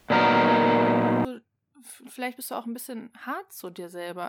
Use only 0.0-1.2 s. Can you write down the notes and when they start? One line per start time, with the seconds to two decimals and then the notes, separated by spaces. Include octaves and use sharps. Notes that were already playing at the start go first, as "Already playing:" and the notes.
0.10 A#2 F#3 B3 D#4 A#4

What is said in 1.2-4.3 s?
du, vielleicht bist du auch ein bisschen hart zu dir selber.